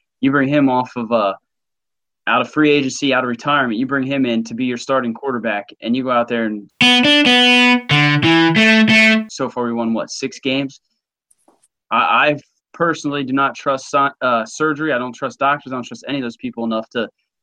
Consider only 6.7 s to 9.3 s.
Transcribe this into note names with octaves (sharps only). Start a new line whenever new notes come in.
B3
D4
B3
D3
E3
A3
A3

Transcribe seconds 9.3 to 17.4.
so far we won what six games. I, I personally do not trust uh, surgery. I don't trust doctors. I don't trust any of those people enough to